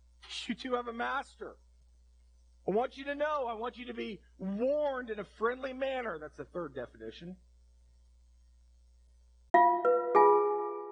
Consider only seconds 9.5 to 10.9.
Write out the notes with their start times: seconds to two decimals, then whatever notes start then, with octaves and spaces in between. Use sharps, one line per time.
9.54 F4 F5
9.85 B4
10.15 F4 G#4 G#5